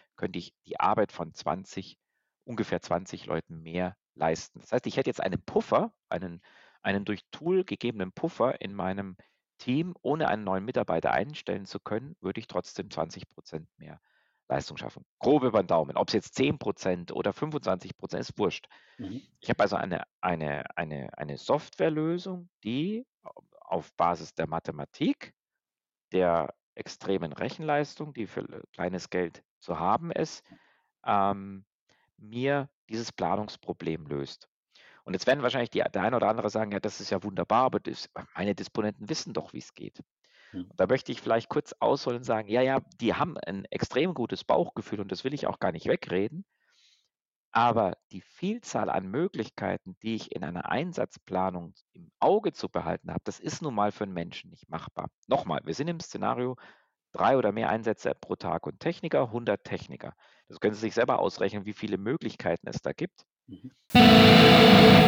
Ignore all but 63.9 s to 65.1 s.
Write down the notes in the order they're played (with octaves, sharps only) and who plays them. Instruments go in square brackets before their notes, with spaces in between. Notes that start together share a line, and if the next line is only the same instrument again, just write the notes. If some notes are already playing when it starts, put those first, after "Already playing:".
[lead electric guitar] A3 B3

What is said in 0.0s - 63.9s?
könnte ich die Arbeit von 20, ungefähr 20 Leuten mehr leisten. Das heißt, ich hätte jetzt einen Puffer, einen, einen durch Tool gegebenen Puffer in meinem Team, ohne einen neuen Mitarbeiter einstellen zu können, würde ich trotzdem 20 Prozent mehr Leistung schaffen. Grob über den Daumen. Ob es jetzt 10 Prozent oder 25 Prozent ist, wurscht. Mhm. Ich habe also eine, eine, eine, eine Softwarelösung, die auf Basis der Mathematik, der extremen Rechenleistung, die für kleines Geld zu haben ist, ähm, mir dieses Planungsproblem löst. Und jetzt werden wahrscheinlich die, der eine oder andere sagen, ja, das ist ja wunderbar, aber das, meine Disponenten wissen doch, wie es geht. Hm. Und da möchte ich vielleicht kurz ausholen und sagen, ja, ja, die haben ein extrem gutes Bauchgefühl und das will ich auch gar nicht wegreden. Aber die Vielzahl an Möglichkeiten, die ich in einer Einsatzplanung im Auge zu behalten habe, das ist nun mal für einen Menschen nicht machbar. Nochmal, wir sind im Szenario drei oder mehr Einsätze pro Tag und Techniker, 100 Techniker. Das können Sie sich selber ausrechnen, wie viele Möglichkeiten es da gibt. Mhm.